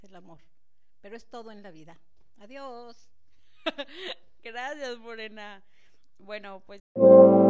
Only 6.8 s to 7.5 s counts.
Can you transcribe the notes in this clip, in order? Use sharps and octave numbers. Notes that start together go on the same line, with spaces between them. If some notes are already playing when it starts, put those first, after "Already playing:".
A2 G3 C4 C5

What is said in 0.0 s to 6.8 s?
el amor. Pero es todo en la vida. Adiós. Gracias, Morena. Bueno, pues